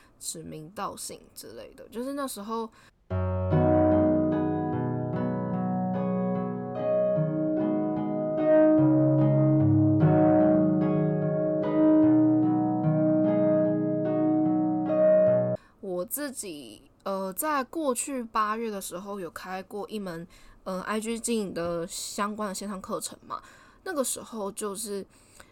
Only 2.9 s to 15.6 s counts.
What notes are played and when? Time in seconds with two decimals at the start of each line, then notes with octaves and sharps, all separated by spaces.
3.10 F#2
3.50 D#3 B3 F#4
3.91 G#3
4.32 B3 G#4
4.72 B2
5.13 F#3 B3
5.53 F#3
5.94 B3 G#4 C#5
6.35 F#3
6.75 C#4 G#4 D#5
7.16 D#3
7.57 G#3 B3 F#4
7.96 G#3
8.37 D#4 F#4 D#5
8.77 C#3
9.18 G#3 D#4
9.60 G#2
10.00 D#3 F#3 C#4 F#4
10.40 G#3
10.81 C#4 G#4 C#5
11.21 D#3
11.62 G#3 D#4 B4
12.02 B2
12.42 F#3 B3
12.83 D#3
13.24 G#3 D#4 G#4
13.64 G#3
14.05 D#4 F#4
14.45 F#3
14.86 C#4 G#4 D#5
15.26 B2